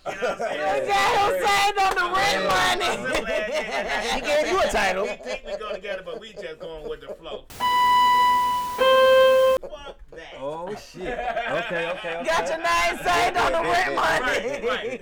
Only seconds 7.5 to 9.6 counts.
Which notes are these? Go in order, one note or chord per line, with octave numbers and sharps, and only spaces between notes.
B5
C5